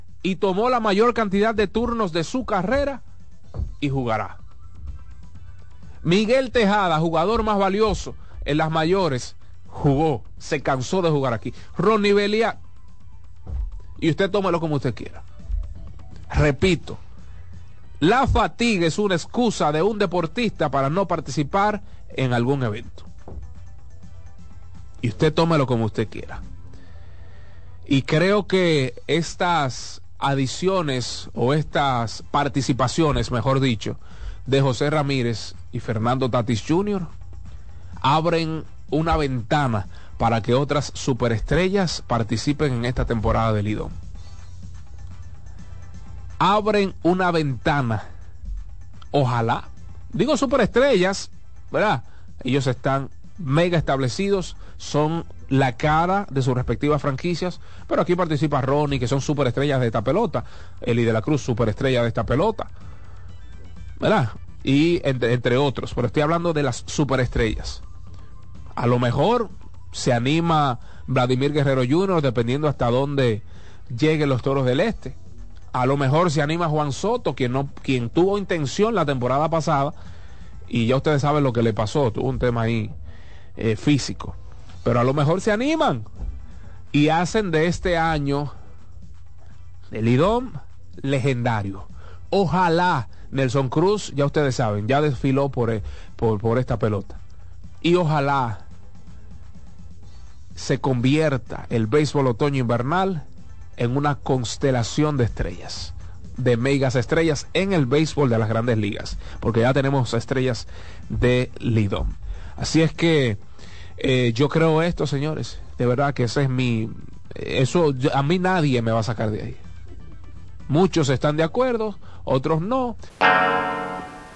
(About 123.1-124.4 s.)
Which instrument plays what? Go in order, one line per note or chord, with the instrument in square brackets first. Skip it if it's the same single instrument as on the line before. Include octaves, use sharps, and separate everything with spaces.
[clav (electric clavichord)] F#2 D3 A#3 C4